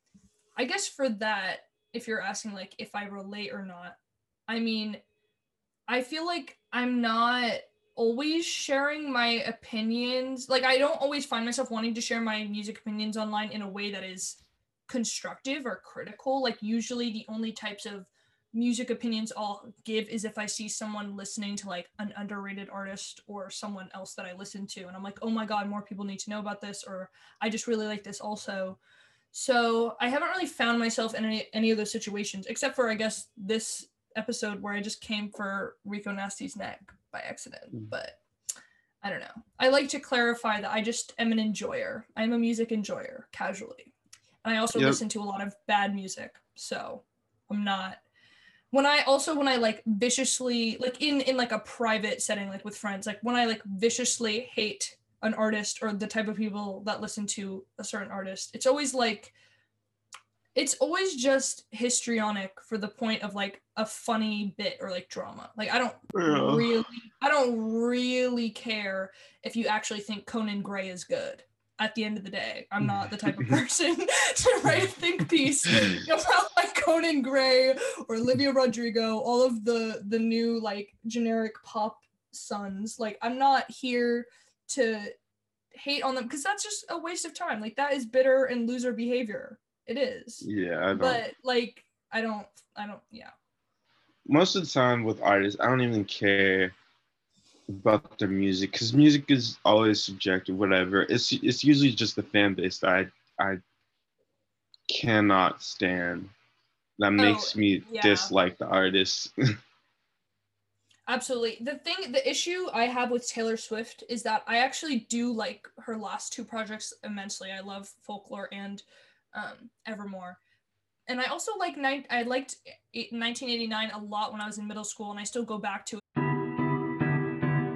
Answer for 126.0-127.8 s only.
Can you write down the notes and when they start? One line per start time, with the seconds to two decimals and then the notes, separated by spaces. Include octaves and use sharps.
126.16 D3 B3 E4 G4
126.58 D3 B3 E4 G4
127.01 D3 B3 E4 G4
127.42 D3 B3 E4 G4